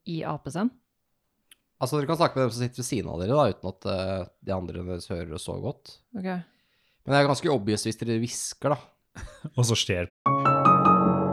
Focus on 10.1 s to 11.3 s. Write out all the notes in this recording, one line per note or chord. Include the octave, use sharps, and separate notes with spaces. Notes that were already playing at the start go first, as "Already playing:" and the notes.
C#3 C#6
C#3 E6
F#1 D#6
F#1 D#6
F#1